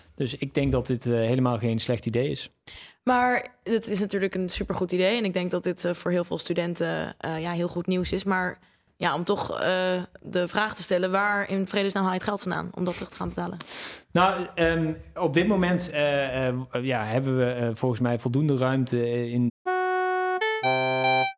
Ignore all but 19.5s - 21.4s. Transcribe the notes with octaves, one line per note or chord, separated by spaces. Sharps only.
F#4
A4
C3 G5
G5